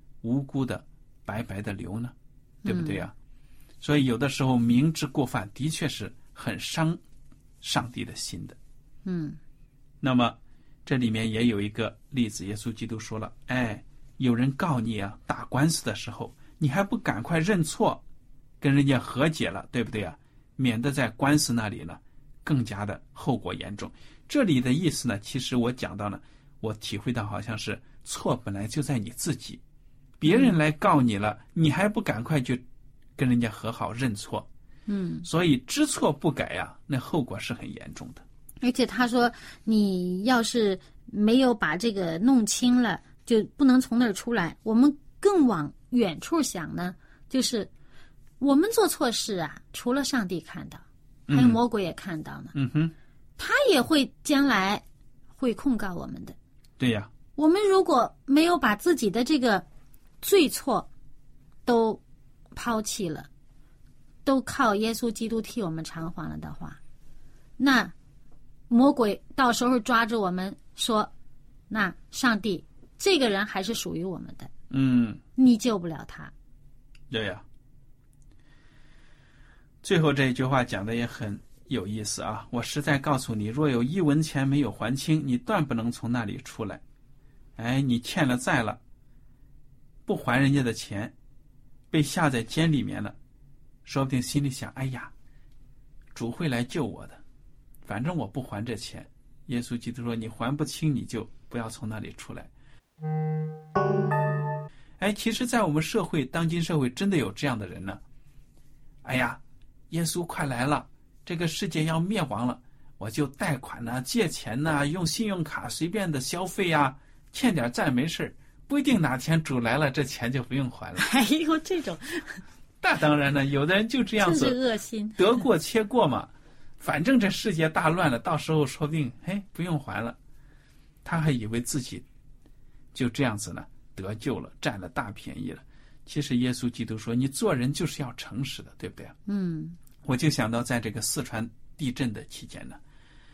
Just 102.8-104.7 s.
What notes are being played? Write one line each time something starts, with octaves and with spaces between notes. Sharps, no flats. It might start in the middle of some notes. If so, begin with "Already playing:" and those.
D#3
D3 G3 G#3 F#4
D#5 A5